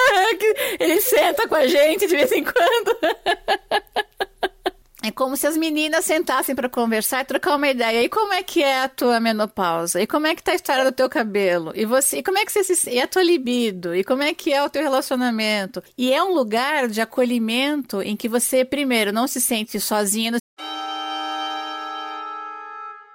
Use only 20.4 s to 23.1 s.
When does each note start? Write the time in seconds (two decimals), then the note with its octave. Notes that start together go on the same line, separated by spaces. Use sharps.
20.58 D#4 G#4 A4 G5